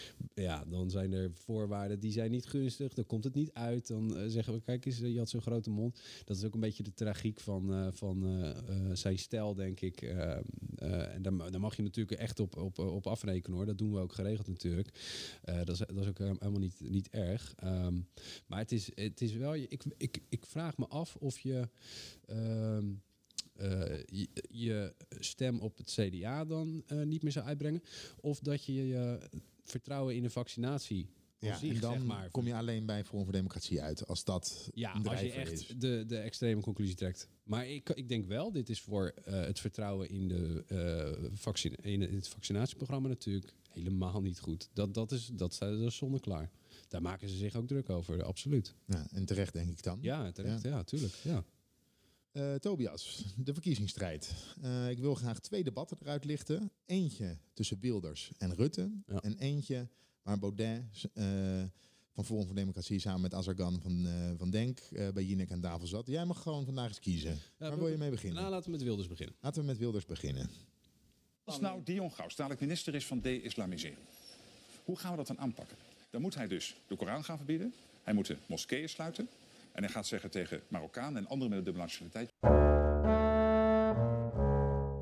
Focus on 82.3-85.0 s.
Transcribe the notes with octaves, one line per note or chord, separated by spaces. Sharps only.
D2
A3
A#2
C#2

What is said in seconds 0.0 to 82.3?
ja, dan zijn er voorwaarden die zijn niet gunstig. Dan komt het niet uit. Dan eh, zeggen we, kijk eens, je had zo'n grote mond. Dat is ook een beetje de tragiek van, van zijn stijl, denk ik. En daar, ma- daar mag je natuurlijk echt op, op, op afrekenen hoor. Dat doen we ook geregeld natuurlijk. Dat, is, dat is ook helemaal niet, niet erg. Ehm, maar het is, het is wel, ik, ik, ik vraag me af of je... ehm, eh, je, je stem op het CDA dan eh, niet meer zou uitbrengen. Of dat je je vertrouwen in de vaccinatie Ja, zich, en dan zeg maar, kom je alleen bij Forum voor Democratie uit. Als dat ja, een als je is. echt de, de extreme conclusie trekt. Maar ik, ik denk wel, dit is voor eh, het vertrouwen in, de, eh, vaccin in het vaccinatieprogramma natuurlijk helemaal niet goed. Dat, dat, is, dat, dat is zonneklaar. Daar maken ze zich ook druk over, absoluut. Ja, en terecht denk ik dan. Ja, terecht, ja, tuurlijk. Ja. Eh, Tobias, de verkiezingsstrijd. Eh, ik wil graag twee debatten eruit lichten. Eentje tussen Wilders en Rutte. En eentje waar Baudet eh, van Forum voor Democratie samen met Azargan van, eh, van Denk eh, bij Jinek aan tafel zat. Jij mag gewoon vandaag eens kiezen. Waar wil je mee beginnen? Nou, laten we met Wilders beginnen. Laten we met Wilders beginnen. Als nou Dion Gauws dadelijk minister is van de-islamisering, hoe gaan we dat dan aanpakken? Dan moet hij dus de Koran gaan verbieden. Hij moet de moskeeën sluiten. En hij gaat zeggen tegen Marokkanen en anderen met een dubbele nationaliteit...